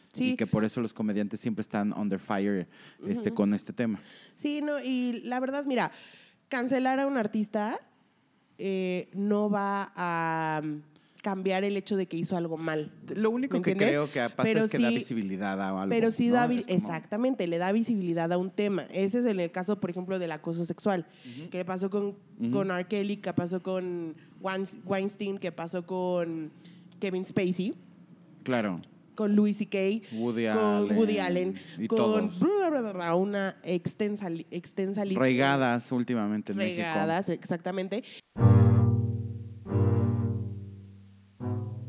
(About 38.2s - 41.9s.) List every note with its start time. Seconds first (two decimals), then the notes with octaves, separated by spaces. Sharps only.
38.37 G2 A#2
39.67 G2 A#2
41.40 G#2 B2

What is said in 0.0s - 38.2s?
Sí. Y que por eso los comediantes siempre están under fire este, con este tema. Sí, no, y la verdad, mira, cancelar a un artista eh, no va a cambiar el hecho de que hizo algo mal. Lo único ¿Me que entiendes? creo que pasa Pero es que da sí- visibilidad a algo. Pero sí ¿no? da, como- exactamente, le da visibilidad a un tema. Ese es en el caso, por ejemplo, del acoso sexual, que pasó con, Ujú. con R. Kelly, que pasó con Weins- Weinstein, que pasó con Kevin Spacey, Claro. Con Louis C.K., Woody con Allen Woody Allen, y con todos. bla, bla, bla, bla, una extensa, extensa lista. Regadas últimamente en regadas, exactamente.